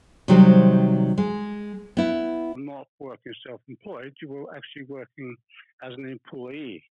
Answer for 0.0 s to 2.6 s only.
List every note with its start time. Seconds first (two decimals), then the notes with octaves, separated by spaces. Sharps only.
0.28 C3 D#3 F#3 G3 G4 C5
1.18 G#3
1.97 B3 E4